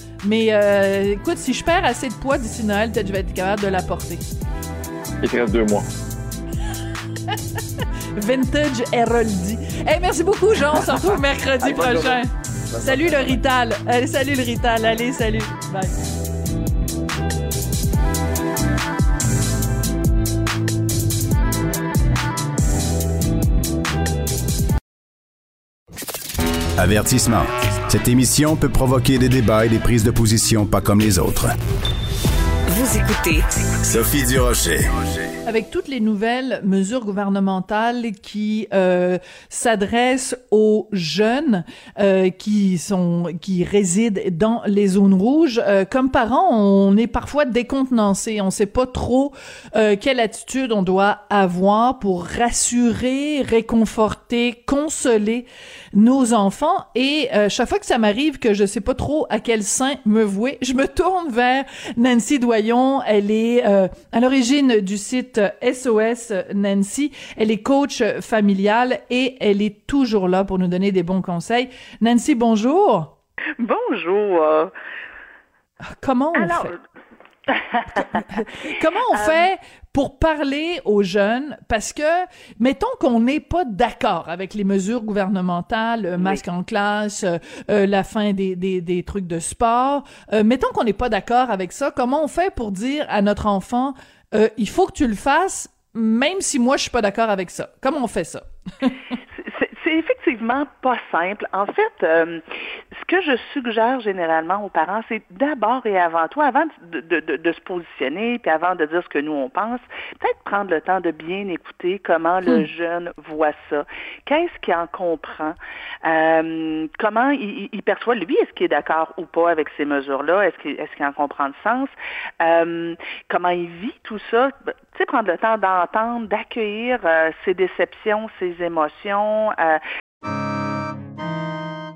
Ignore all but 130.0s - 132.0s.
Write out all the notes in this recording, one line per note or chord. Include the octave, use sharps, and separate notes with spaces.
G#2 C#3 D#4 D6 E6
E3 D#4 C6